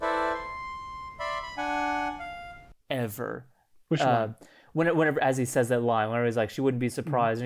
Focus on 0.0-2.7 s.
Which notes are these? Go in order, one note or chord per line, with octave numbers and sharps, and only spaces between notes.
E4 A4 B4 C5 D5 E5
C6
D5 E5 B5 C6
B5
D4 F#5 G#5
F5